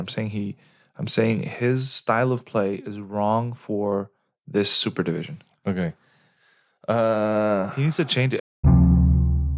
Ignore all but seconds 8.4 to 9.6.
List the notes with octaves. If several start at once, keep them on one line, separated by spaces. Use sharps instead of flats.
D2 C3 F3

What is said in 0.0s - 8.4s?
I'm saying he I'm saying his style of play is wrong for this super division. Okay. Uh, He needs to change it.